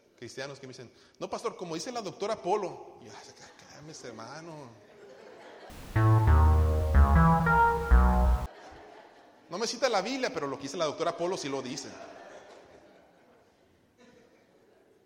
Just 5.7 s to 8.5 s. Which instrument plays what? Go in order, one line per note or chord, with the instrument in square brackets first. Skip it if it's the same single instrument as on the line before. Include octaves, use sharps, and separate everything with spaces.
[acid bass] A2
D#2
C#2
E3
A#4
B1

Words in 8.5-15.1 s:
No me cita la Biblia, pero lo que dice la doctora Polo sí lo dice.